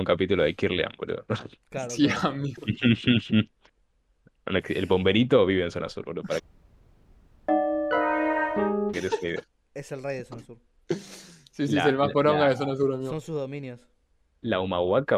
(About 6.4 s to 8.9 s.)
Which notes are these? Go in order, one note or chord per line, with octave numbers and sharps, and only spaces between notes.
D#4 D5 D#5 F#5
D#4 A#4 C5 F5 B5 F#6
G#3 G4 G#4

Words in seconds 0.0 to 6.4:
capítulo de Kirlian, boludo. Claro, Sí, claro. amigo. No exi- El bomberito vive en zona sur, boludo, para